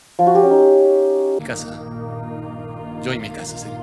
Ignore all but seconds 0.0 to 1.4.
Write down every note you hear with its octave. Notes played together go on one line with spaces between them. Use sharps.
F3
F#4
G4
C#4
D#4